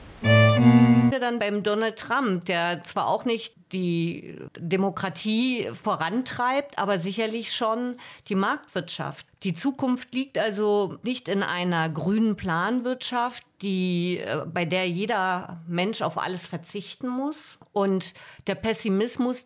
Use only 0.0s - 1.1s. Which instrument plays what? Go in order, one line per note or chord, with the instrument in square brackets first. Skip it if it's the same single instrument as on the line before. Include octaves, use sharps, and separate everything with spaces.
[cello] A2 D5
B2 A#3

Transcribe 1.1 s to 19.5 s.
wir dann beim Donald Trump, der zwar auch nicht die Demokratie vorantreibt, aber sicherlich schon die Marktwirtschaft. Die Zukunft liegt also nicht in einer grünen Planwirtschaft, die, äh, bei der jeder Mensch auf alles verzichten muss. Und der Pessimismus